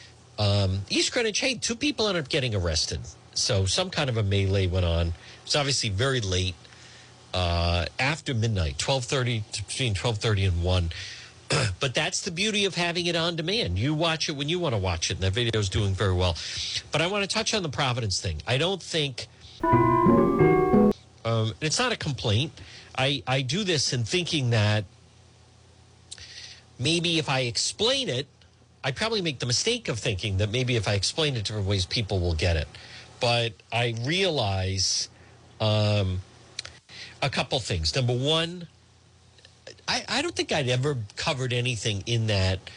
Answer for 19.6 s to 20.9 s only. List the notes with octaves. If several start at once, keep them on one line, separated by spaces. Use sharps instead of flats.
E4
B2 F4
F#3 A#3 C#4
G4
D#3 F#4
G#3 B3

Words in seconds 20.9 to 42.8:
um, it's not a complaint. I I do this in thinking that maybe if I explain it, I probably make the mistake of thinking that maybe if I explain it different ways, people will get it. But I realize. Um, a couple things. Number one, I, I don't think I'd ever covered anything in that.